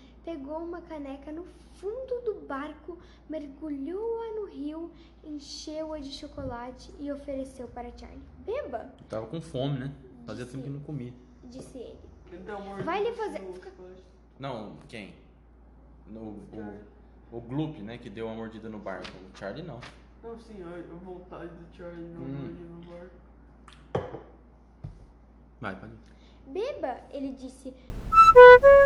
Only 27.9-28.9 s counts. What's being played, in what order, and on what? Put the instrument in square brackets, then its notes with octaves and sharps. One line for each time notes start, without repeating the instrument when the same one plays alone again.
[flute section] E6
B4
C#5